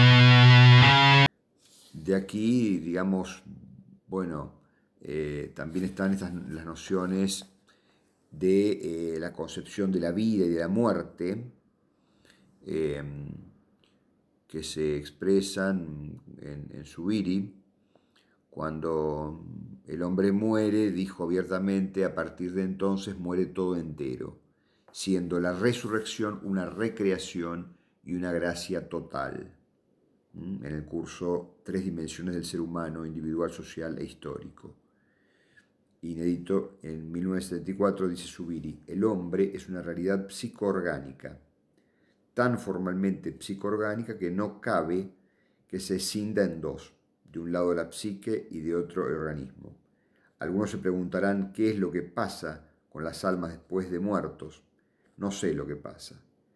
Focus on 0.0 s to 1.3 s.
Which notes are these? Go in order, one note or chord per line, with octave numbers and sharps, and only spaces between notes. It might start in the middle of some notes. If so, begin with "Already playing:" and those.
Already playing: B2
C#3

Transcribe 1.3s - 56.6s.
de aquí, digamos, bueno, eh, también están estas, las nociones de eh, la concepción de la vida y de la muerte, em, que se expresan en, en Subiri. Cuando el hombre muere, dijo abiertamente, a partir de entonces muere todo entero, siendo la resurrección una recreación y una gracia total. En el curso Tres Dimensiones del Ser Humano, Individual, Social e Histórico inédito en 1974, dice Subiri, el hombre es una realidad psicoorgánica, tan formalmente psicoorgánica que no cabe que se escinda en dos, de un lado la psique y de otro el organismo. Algunos se preguntarán qué es lo que pasa con las almas después de muertos. No sé lo que pasa,